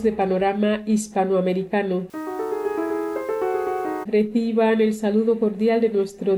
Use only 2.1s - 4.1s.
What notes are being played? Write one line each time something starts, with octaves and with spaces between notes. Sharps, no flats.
D#4
F#4
A4
G#4
G#4
E4
G#4
C5
A4
F#4
G#4
F#4
D#4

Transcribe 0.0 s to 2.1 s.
de Panorama Hispanoamericano,